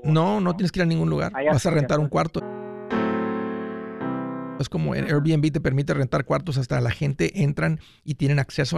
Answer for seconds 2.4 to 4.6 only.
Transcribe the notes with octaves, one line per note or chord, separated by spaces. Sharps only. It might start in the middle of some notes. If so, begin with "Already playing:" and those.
Already playing: B2 G#3
A2 F#3 A3 C4
C3 E3 G3 C4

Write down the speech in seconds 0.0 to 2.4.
no, no tienes que ir a ningún lugar. Vas a rentar un cuarto.